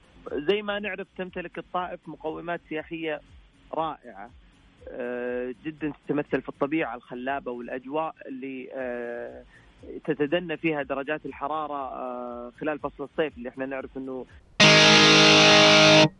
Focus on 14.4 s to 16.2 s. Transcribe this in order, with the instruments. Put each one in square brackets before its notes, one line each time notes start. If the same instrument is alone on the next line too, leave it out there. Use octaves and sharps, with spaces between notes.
[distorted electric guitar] D#3 G#3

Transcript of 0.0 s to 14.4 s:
زي ما نعرف تمتلك الطائف مقومات سياحية رائعة. آه، جدا تتمثل في الطبيعة الخلابة والأجواء اللي آه، تتدنى فيها درجات الحرارة آه، خلال فصل الصيف اللي إحنا نعرف إنه